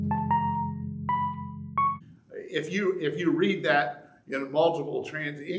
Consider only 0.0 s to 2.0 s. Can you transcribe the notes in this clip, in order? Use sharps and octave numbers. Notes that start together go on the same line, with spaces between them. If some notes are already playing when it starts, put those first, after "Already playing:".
Already playing: F#2 C#3 E3 G#3
A5
A#5
B5
C#6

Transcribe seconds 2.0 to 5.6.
If you if you read that in multiple trans.